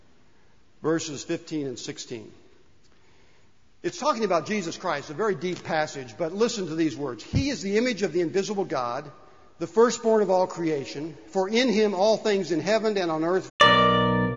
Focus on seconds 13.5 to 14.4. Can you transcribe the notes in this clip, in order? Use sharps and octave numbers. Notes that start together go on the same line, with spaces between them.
B1 E2 A#4 D5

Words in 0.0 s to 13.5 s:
verses 15 and 16. It's talking about Jesus Christ, a very deep passage, but listen to these words. He is the image of the invisible God the firstborn of all creation, for in him all things in heaven and on earth